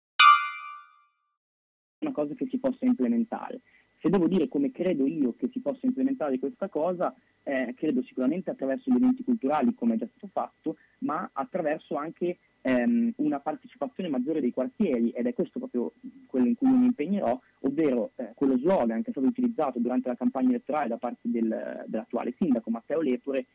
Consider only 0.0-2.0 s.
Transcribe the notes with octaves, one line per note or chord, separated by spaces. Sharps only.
D6 D#6 F6 F#6 C7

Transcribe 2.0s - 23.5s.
una cosa che si possa implementare. Se devo dire come credo io che si possa implementare questa cosa, eh, credo sicuramente attraverso gli eventi culturali come è già stato fatto, ma attraverso anche ehm, una partecipazione maggiore dei quartieri ed è questo proprio quello in cui mi impegnerò, ovvero eh, quello slogan che è stato utilizzato durante la campagna elettorale da parte del- dell'attuale sindaco Matteo Lepore